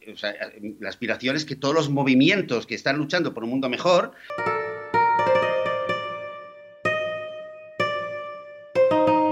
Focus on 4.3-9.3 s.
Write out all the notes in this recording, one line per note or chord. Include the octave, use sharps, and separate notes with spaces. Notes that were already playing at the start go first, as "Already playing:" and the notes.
Already playing: D5
A#4
A4
A#4
D5
C5
D5
D#5
D5
D5
D#5
D5
C5
D#4
D#4